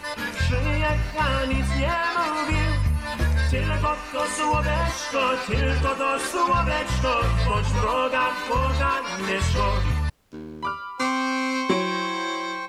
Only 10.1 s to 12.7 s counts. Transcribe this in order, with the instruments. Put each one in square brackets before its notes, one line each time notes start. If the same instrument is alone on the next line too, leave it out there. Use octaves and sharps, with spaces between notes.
[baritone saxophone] D#2
[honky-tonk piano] B5 D6 F6
[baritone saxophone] C4 [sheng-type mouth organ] C5 G5 C#6 [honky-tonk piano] D6
[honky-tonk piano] F#3 C#5 D7 [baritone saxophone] E4